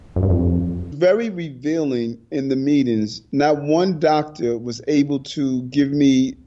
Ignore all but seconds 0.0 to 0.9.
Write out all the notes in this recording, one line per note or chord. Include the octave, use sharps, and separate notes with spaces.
F#2
G2
F2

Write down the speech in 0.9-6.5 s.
very revealing in the meetings, not one doctor was able to give me